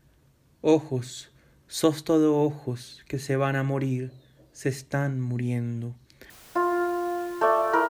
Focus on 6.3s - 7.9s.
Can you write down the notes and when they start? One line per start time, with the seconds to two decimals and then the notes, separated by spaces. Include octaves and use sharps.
6.55 F4
7.41 A3 D5
7.73 E4 A#4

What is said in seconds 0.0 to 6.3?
Ojos, sos todo ojos que se van a morir, se están muriendo